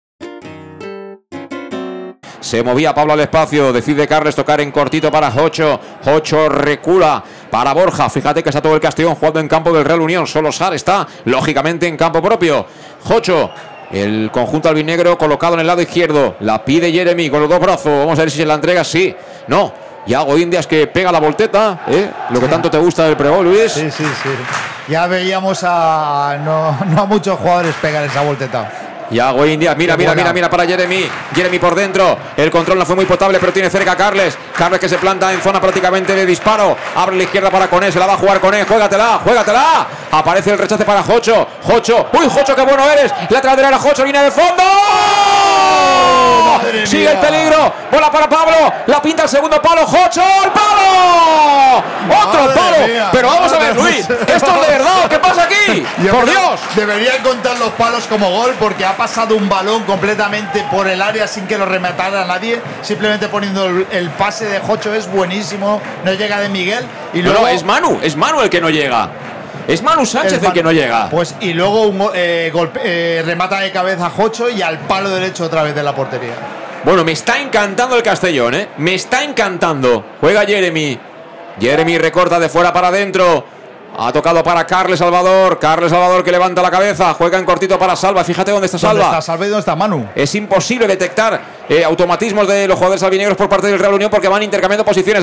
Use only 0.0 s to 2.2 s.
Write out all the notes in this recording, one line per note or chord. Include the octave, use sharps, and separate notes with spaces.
D4 E4 F4 A#4
F#2 D#3
G3 A4
D#3 E3 C#4 F4
B3 C#4 D4 F4 B4 C5
F#3 A#3 C4 F#4 D5 E5